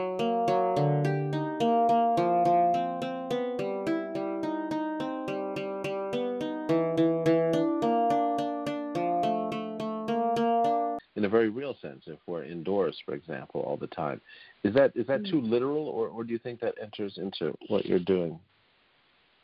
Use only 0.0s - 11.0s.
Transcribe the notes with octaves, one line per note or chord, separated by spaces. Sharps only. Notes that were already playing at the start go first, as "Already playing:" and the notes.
Already playing: F#3
A#3
F#3
D3
G4
D#4
A#3
A#3
F3
F3
C4
C4
B3
G3
E4
G3
D#4
D#4
C4
G3
G3
G3
B3
D#4
E3
E3
E3
D4
A#3
D4
D4
D4
F3
A3
A3
A3
A#3
A#3
D4